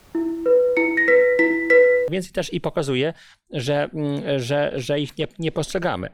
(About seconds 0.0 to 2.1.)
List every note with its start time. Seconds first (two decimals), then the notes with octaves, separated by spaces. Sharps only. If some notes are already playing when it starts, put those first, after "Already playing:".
0.15 E4
0.46 B4
0.77 E4 C#7
0.97 A#6
1.08 B4 B6
1.39 E4 B6
1.70 B4 B6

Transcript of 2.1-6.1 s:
Więc też i pokazuje, że, mm, że, że ich nie, nie postrzegamy.